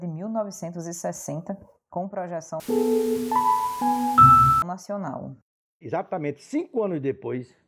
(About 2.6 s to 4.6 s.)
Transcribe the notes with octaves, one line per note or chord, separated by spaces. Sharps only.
B3 G#4 A4
A5 B5
B3 G#5
C#2 A2 C3 E6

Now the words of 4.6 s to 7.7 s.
nacional. Exatamente cinco anos depois,